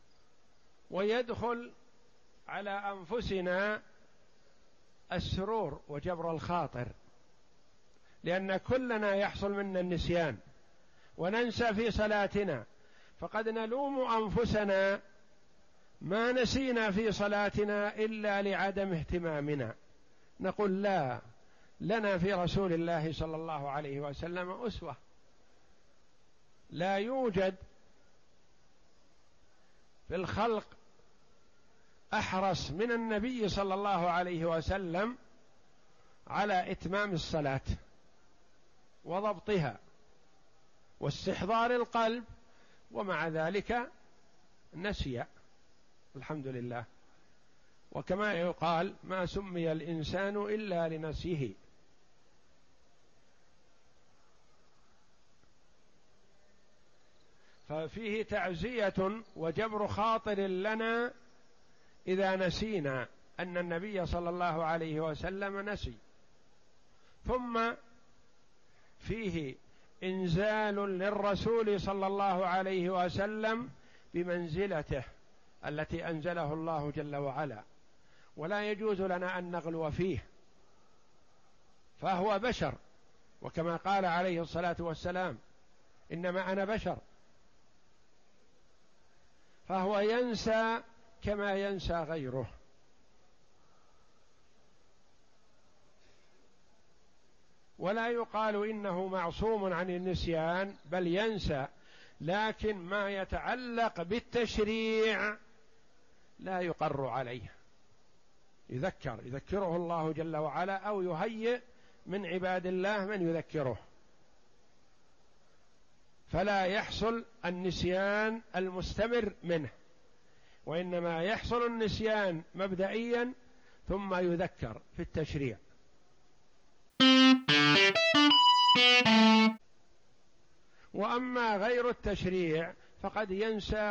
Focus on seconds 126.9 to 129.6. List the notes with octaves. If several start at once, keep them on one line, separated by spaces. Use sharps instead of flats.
C4
D3
G3
E5
D4
B5
B3
A3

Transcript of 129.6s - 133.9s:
وأما غير التشريع فقد ينسى